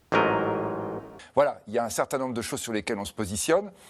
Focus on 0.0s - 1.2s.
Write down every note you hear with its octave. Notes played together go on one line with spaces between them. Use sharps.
A1 G#2 F#3 A3 A#4 D#5